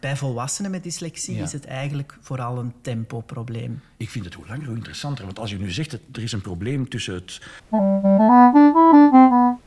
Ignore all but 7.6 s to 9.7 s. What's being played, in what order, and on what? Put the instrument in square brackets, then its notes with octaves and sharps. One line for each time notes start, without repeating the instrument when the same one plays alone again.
[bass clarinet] A3
G3
G3
A3
B3
D4
E4
D4
C4
B3